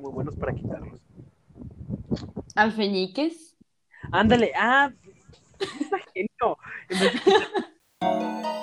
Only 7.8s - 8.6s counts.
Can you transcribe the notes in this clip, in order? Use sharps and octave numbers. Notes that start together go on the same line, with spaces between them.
F#3 A3 D#4 F5 F#5
B4 A5
D#5 A#5 B5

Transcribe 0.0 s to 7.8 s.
muy buenos para quitarlos. ¿Alfeñiques? Ándale, ah, está genio. En vez de quitar-